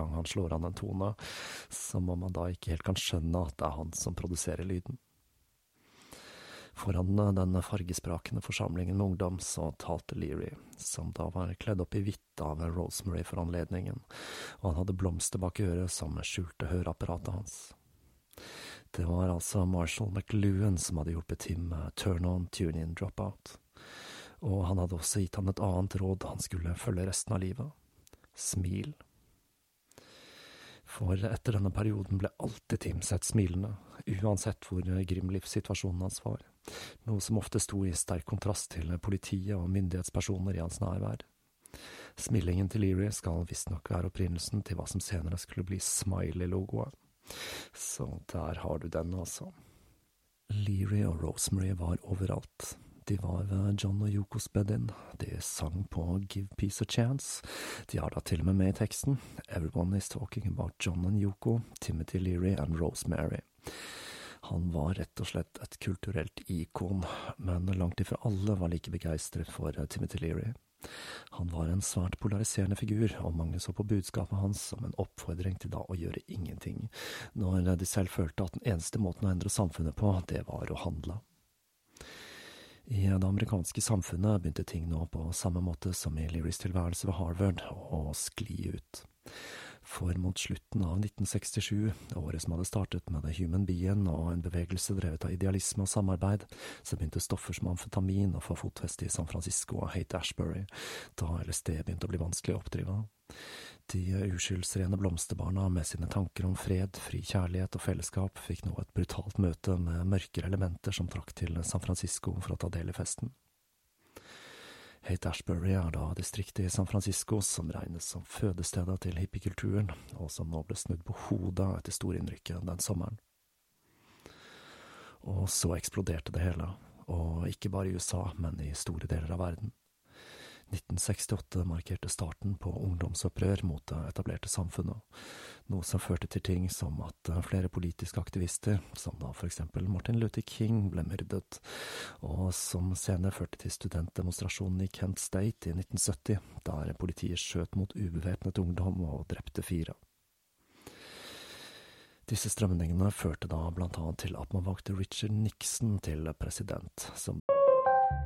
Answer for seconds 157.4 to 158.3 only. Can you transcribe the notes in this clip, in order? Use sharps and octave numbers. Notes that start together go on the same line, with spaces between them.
C#5
C5
G5
C#2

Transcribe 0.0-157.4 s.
gang han slår an en tone, som om man da ikke helt kan skjønne at det er han som produserer lyden. Foran eh, den fargesprakende forsamlingen med ungdom så talte Leary, som da var kledd opp i hvitt av Rosemary for anledningen, og han hadde blomster bak øret som skjulte høreapparatet hans. Det var altså Marshall McLuhan som hadde hjulpet Tim med Turn On, Tune In, Drop Out. Og han hadde også gitt han et annet råd han skulle følge resten av livet. Smil. For etter denne perioden ble alltid Tim sett smilende, uansett hvor grim livssituasjonen hans var, noe som ofte sto i sterk kontrast til politiet og myndighetspersoner i hans nærvær. Smillingen til Leary skal visstnok være opprinnelsen til hva som senere skulle bli Smiley-logoet. Så der har du den, altså. Leary og Rosemary var overalt. De var ved John og Yokos bed-in. De sang på Give Peace a Chance. De har da til og med med i teksten Everyone is talking about John and Yoko, Timothy Leary and Rosemary. Han var rett og slett et kulturelt ikon, men langt ifra alle var like begeistret for Timothy Leary. Han var en svært polariserende figur, og mange så på budskapet hans som en oppfordring til da å gjøre ingenting, når de selv følte at den eneste måten å endre samfunnet på, det var å handle. I det amerikanske samfunnet begynte ting nå på samme måte som i Learys tilværelse ved Harvard, å skli ut. For mot slutten av 1967, året som hadde startet med The Human Being og en bevegelse drevet av idealisme og samarbeid, så begynte stoffer som amfetamin å få fotfeste i San Francisco og Hate Ashbury, da LSD begynte å bli vanskelig å oppdrive. De uskyldsrene blomsterbarna med sine tanker om fred, fri kjærlighet og fellesskap fikk nå et brutalt møte med mørkere elementer som trakk til San Francisco for å ta del i festen. Hate Ashbury er da distriktet i San Francisco som regnes som fødestedet til hippiekulturen, og som nå ble snudd på hodet etter storinnrykket den sommeren. Og så eksploderte det hele, og ikke bare i USA, men i store deler av verden. 1968 markerte starten på ungdomsopprør mot det etablerte samfunnet, noe som førte til ting som at flere politiske aktivister, som da for eksempel Martin Luther King, ble myrdet, og som senere førte til studentdemonstrasjonen i Kent State i 1970, der politiet skjøt mot ubevæpnet ungdom og drepte fire. Disse strømningene førte da blant annet til at man valgte Richard Nixon til president, som